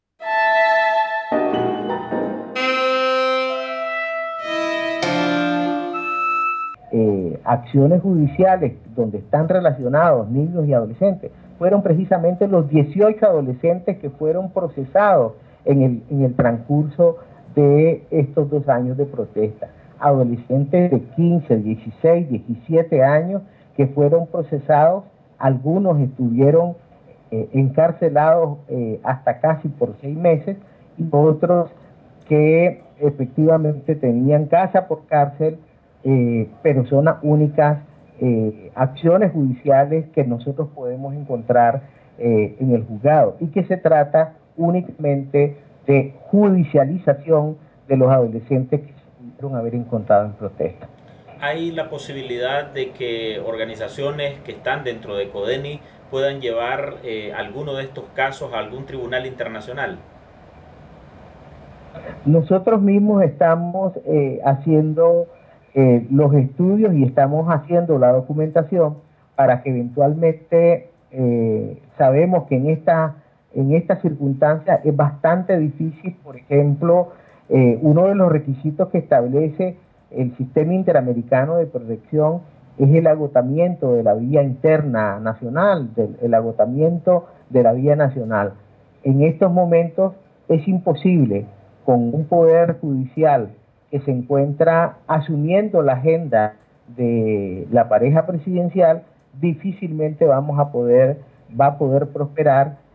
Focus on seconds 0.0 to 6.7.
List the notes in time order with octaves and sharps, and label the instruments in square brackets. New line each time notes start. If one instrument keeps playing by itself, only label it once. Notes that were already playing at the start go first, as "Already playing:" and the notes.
[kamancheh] E5 A5
[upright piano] A#3 D4 F#4 G4 D#5
E1 A#2 G#3 D#4 F#4 F#7
B4 G5 A#5 A6
F3 G#3 A#3 C4 D#4
[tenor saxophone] C4
[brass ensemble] E5
[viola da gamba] E4 D#5
[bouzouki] F3 [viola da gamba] D4
[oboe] E6